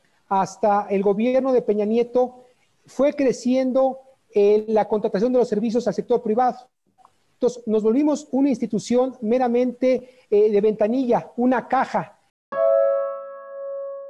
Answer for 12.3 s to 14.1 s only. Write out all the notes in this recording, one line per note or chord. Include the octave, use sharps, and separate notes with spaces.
C#5 E5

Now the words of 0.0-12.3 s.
hasta el gobierno de Peña Nieto, fue creciendo eh, la contratación de los servicios al sector privado. Entonces, nos volvimos una institución meramente eh, de ventanilla, una caja